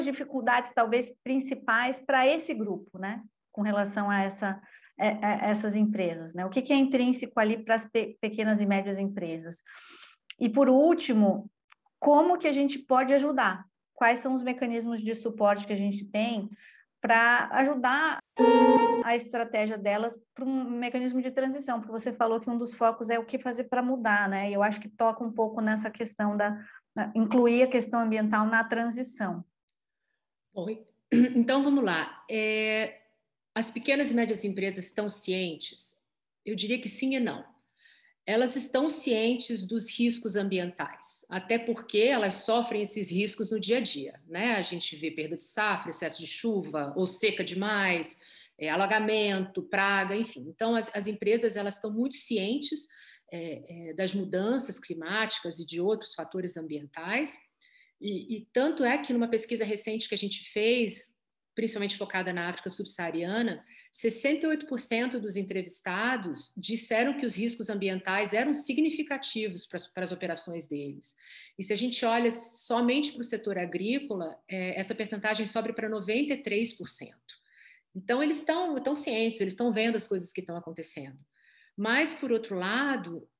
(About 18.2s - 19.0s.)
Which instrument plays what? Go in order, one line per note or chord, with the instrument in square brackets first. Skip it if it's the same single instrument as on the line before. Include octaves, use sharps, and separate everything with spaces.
[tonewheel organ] B3 C4 A4 [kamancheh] A#4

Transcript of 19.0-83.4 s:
a estratégia delas para um mecanismo de transição, porque você falou que um dos focos é o que fazer para mudar, né? E eu acho que toca um pouco nessa questão da, incluir a questão ambiental na transição. Então vamos lá. É, as pequenas e médias empresas estão cientes? Eu diria que sim e não. Elas estão cientes dos riscos ambientais, até porque elas sofrem esses riscos no dia a dia. Né? A gente vê perda de safra, excesso de chuva, ou seca demais, é, alagamento, praga, enfim. Então, as, as empresas elas estão muito cientes é, é, das mudanças climáticas e de outros fatores ambientais. E, e tanto é que numa pesquisa recente que a gente fez, principalmente focada na África subsaariana, 68% dos entrevistados disseram que os riscos ambientais eram significativos para, para as operações deles. E se a gente olha somente para o setor agrícola, é, essa percentagem sobe para 93%. Então, eles estão, estão cientes, eles estão vendo as coisas que estão acontecendo. Mas, por outro lado,